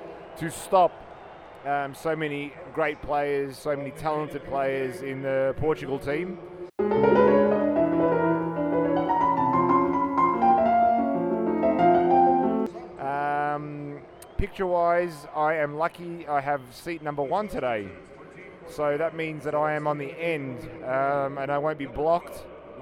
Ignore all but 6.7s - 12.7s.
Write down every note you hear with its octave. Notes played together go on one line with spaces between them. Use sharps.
G#3 G#4
A4
C#3
A#4
G#3 B4
D4 C#5
D4
D#5
D4
E3 E5
E3
B4
E3 A#4
E3
E3
D4
E3 B4
C#5
E3
F#5
E3 A#5
C#4 B5
C3 A5
F3 C6
C#4 C6
C#4
B5
C#4
F3 C6
A#3
G5
A#3
E5
A#3 F5
A#3
C#4
F3
A3
D#4
C4 E5
F3 F5
F3 F#5
C4 G5
C4
A3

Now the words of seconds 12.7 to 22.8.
Um, picture wise, I am lucky I have seat number one today. So that means that I am on the end um, and I won't be blocked